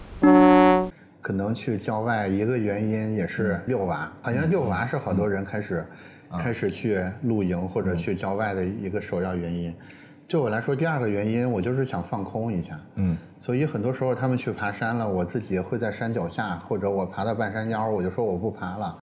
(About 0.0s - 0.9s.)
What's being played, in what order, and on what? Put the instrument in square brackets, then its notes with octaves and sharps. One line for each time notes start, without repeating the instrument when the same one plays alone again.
[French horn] F#3 [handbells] D4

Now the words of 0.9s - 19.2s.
可能去郊外一个原因也是遛娃，好像遛娃是好多人开始开始去露营或者去郊外的一个首要原因。对我来说，第二个原因我就是想放空一下。嗯，所以很多时候他们去爬山了，我自己会在山脚下，或者我爬到半山腰，我就说我不爬了，